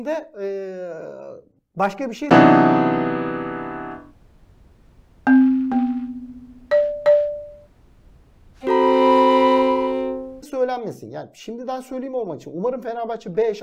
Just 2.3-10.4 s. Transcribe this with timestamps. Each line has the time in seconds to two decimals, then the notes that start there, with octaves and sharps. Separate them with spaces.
2.31 C3 E3 F#3 B3 D4 D#4
5.27 C4
5.72 B3
6.71 D5
7.06 D5
8.67 C4 F#4 A4 A#5 B5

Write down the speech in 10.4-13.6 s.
söylenmesin. Yani şimdiden söyleyeyim o maçı. Umarım Fenerbahçe 5,